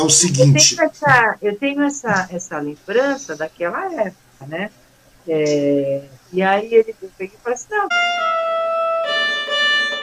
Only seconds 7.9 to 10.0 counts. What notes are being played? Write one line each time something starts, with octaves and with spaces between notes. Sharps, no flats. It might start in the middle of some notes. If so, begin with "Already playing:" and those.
Already playing: F5
E5
D5
D5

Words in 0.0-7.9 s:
o seguinte. Eu tenho essa, eu tenho essa, essa lembrança daquela época, né? É, e aí ele veio e falou assim: não,